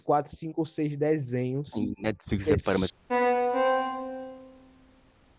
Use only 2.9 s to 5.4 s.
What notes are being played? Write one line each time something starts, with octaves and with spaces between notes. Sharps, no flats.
B3
C4